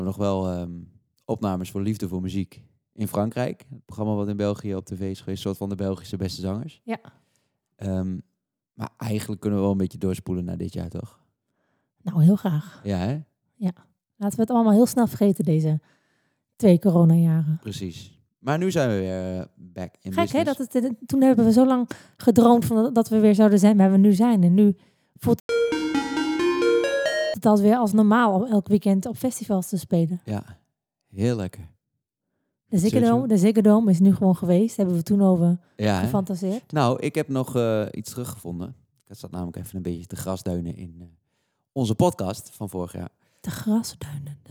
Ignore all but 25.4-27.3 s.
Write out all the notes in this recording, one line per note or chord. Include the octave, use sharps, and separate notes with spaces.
A#4
D#4
C#4
D#4
F4
A#4
C#5
D#5